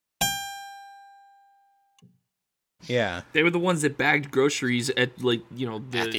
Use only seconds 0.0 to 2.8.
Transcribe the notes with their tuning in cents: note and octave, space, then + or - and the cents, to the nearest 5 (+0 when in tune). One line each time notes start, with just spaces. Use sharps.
G5 +25